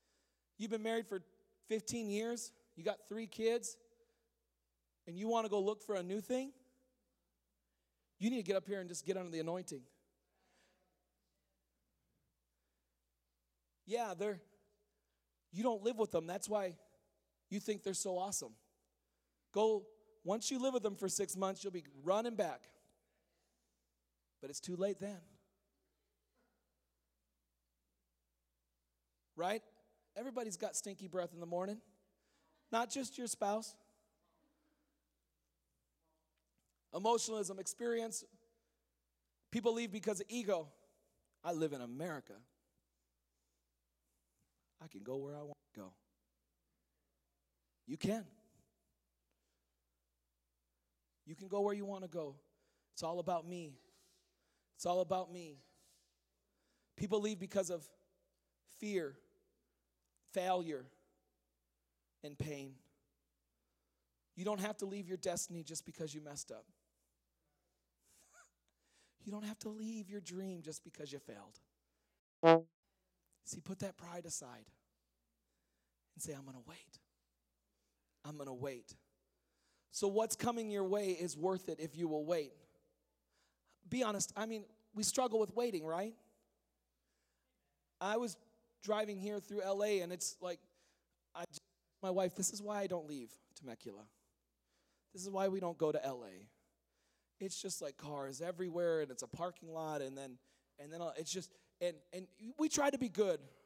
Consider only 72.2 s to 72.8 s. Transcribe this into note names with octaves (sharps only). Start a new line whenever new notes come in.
E3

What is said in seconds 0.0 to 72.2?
You've been married for 15 years, you got three kids, and you want to go look for a new thing? You need to get up here and just get under the anointing. Yeah, they're you don't live with them. That's why you think they're so awesome. Go once you live with them for 6 months, you'll be running back. But it's too late then. Right? Everybody's got stinky breath in the morning. Not just your spouse. Emotionalism, experience. People leave because of ego. I live in America. I can go where I want to go. You can. You can go where you want to go. It's all about me. It's all about me. People leave because of fear, failure, and pain. You don't have to leave your destiny just because you messed up. You don't have to leave your dream just because you failed.